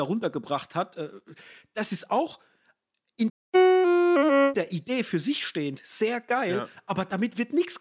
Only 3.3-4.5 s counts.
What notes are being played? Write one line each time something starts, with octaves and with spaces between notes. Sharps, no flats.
F#4
F4
C#4
D#4
C#4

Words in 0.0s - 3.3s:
runtergebracht hat. Äh, das ist auch in